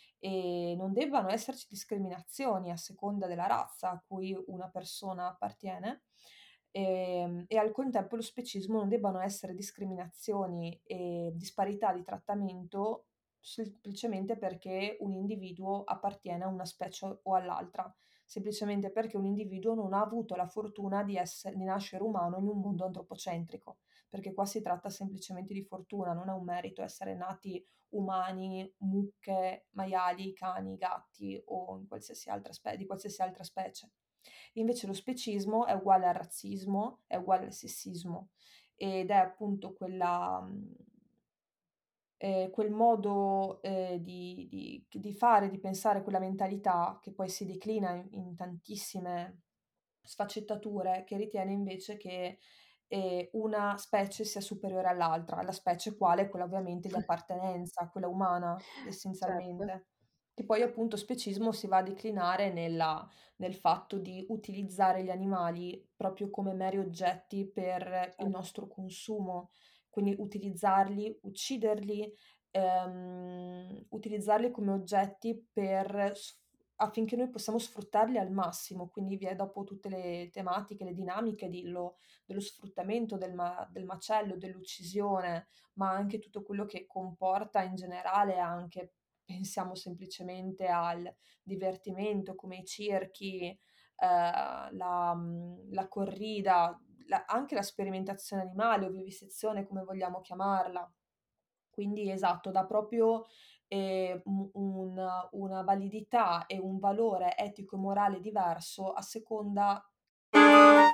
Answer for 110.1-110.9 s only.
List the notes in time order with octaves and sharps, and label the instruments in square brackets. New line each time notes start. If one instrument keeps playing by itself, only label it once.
[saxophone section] G#3 A3 D4 [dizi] G#4
[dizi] D#6
A#5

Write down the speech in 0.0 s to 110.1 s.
e non debbano esserci discriminazioni a seconda della razza a cui una persona appartiene, ehm, e al contempo lo specismo non debbano essere discriminazioni e disparità di trattamento semplicemente perché un individuo appartiene a una specie o all'altra, semplicemente perché un individuo non ha avuto la fortuna di esse di nascere umano in un mondo antropocentrico, perché qua si tratta semplicemente di fortuna, non è un merito essere nati umani, mucche, maiali, cani, gatti o qualsiasi spe di qualsiasi altra specie. Invece lo specismo è uguale al razzismo, è uguale al sessismo ed è appunto quella mhmm ehm, quel modo, ehm, di di c di fare, di pensare, quella mentalità che poi si declina in in tantissime sfaccettature, che ritiene invece che, ehm, una specie sia superiore all'altra, la specie quale? Quella ovviamente di appartenenza, quella umana Certo. essenzialmente. Che poi appunto specismo si va a declinare nella nel fatto di utilizzare gli animali proprio come meri oggetti per il Certo. nostro consumo, quindi utilizzarli, ucciderli, ehm, utilizzarli come oggetti per affinché noi possiamo sfruttarli al massimo, quindi via dopo tutte le tematiche, le dinamiche di lo dello sfruttamento del ma del macello, dell'uccisione, ma anche tutto quello che comporta in generale anche pensiamo semplicemente al divertimento come i circhi, ehm, la la corrida, la anche la sperimentazione animale o vivisezione, come vogliamo chiamarla. Quindi esatto, dà proprio, u un una validità e un valore etico e morale diverso a seconda